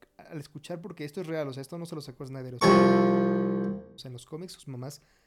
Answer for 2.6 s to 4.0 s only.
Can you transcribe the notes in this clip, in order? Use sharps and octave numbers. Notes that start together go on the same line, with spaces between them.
C2 F3 A4 C#6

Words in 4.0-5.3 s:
sea, en los cómics sus mamás,